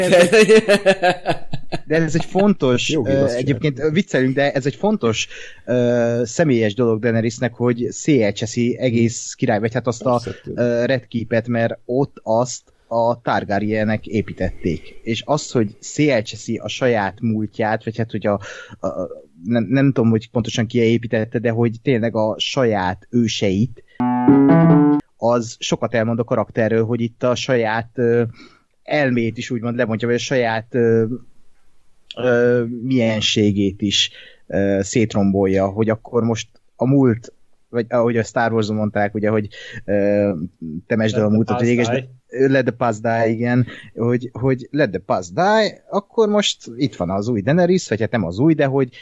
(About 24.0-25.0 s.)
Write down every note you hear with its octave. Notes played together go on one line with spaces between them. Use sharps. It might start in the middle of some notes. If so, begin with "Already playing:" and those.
Already playing: B2
C#3
E3
E3
D3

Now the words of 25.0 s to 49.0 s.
az sokat elmond a karakterről, hogy itt a saját ö, elmét is úgymond lemondja, vagy a saját ö, ö, mienségét is ö, szétrombolja, hogy akkor most a múlt, vagy ahogy a Star Wars-on mondták, ugye, hogy ö, temesd a múltat, hogy égesd, let the past die, igen, hogy, hogy let the past die, akkor most itt van az új Daenerys, vagy hát nem az új, de hogy